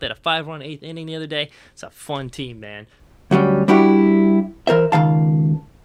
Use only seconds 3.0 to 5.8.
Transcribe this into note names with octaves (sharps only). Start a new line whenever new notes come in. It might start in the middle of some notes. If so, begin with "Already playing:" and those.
D2 F#3 G3 C#4
G3 D4 E4 F#4 G4
E3 A#4 C5 E5
C#2 D#3 F5 A5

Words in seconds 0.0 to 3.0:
They had a five run eighth inning the other day. It's a fun team, man.